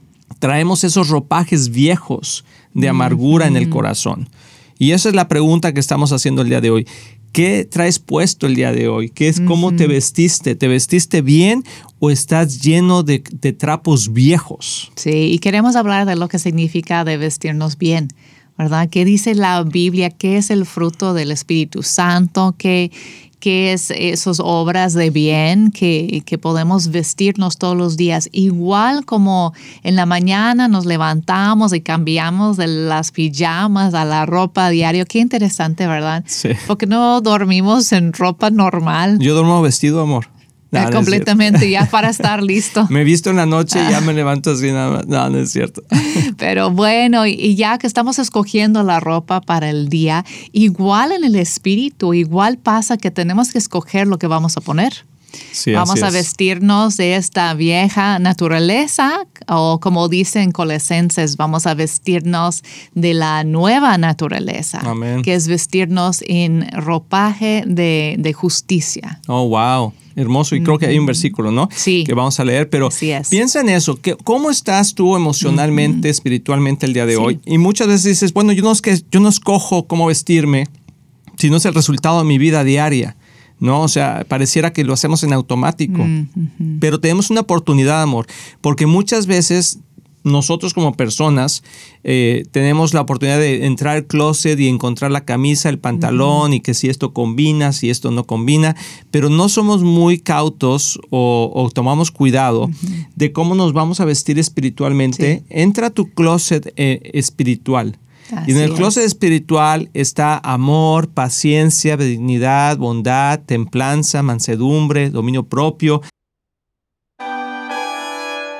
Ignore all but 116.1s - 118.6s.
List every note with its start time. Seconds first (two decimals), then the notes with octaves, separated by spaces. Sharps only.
117.20 B3 D4 G5
117.70 D4 E4 B4 D5 G#5